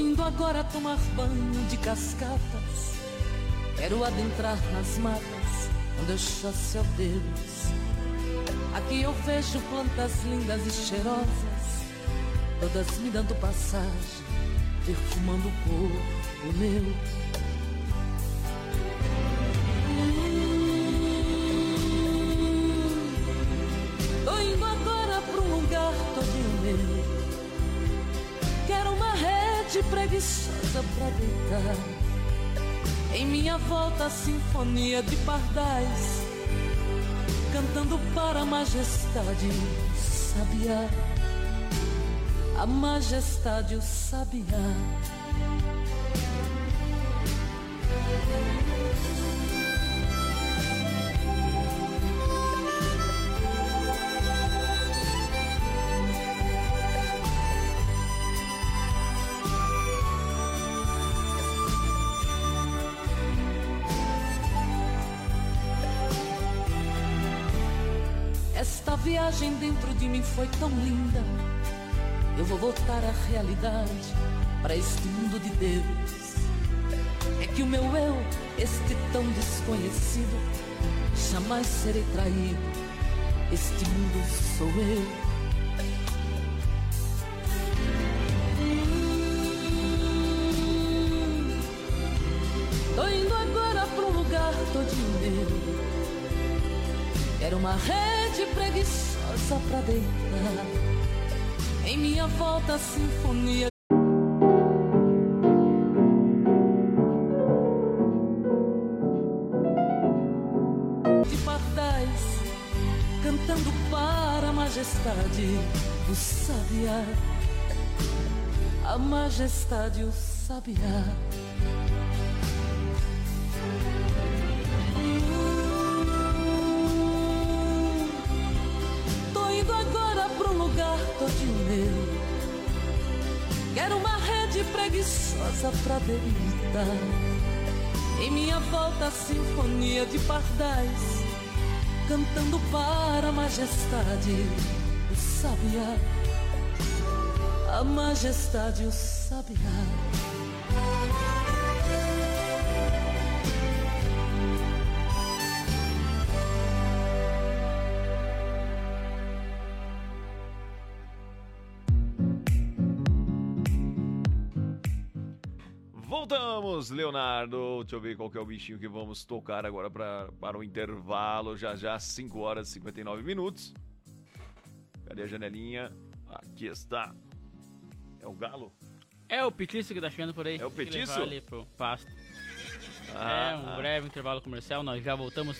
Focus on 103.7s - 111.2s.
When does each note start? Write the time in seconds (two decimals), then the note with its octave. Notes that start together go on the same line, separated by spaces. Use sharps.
103.90 D#2 D#3 G3 A#3 G4
104.41 D#2 D#3 G3 A#3 G4
104.49 F#4
104.57 G4
104.92 G2 D3 G3 A#3
105.43 G2 D3 G3 A#3 F4
105.94 C2 A#2 G3 A#3
106.45 C2 A#2 G3 A#3 F#4
106.96 D2 D3 F#3 A3
107.30 C#5
107.39 C5
107.48 D2 D3 F#3 A3 B4
107.65 A#4
107.82 A4
107.99 A2 F#3 A#3
108.44 B4
108.50 A2 F#3 A#3 A#4
109.01 F2 D3 F#3 A3
109.52 F2 D3 F#3 A3 B4
109.64 E5
109.77 F5
109.89 F#5
110.02 E2 C#3 F#3 A#3 E5
110.53 E2 C#3 F#3 A#3
111.05 A#2 F3 A#3 D#5